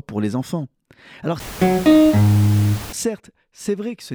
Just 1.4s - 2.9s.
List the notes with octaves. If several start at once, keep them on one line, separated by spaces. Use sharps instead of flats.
F#3
D#4
G#2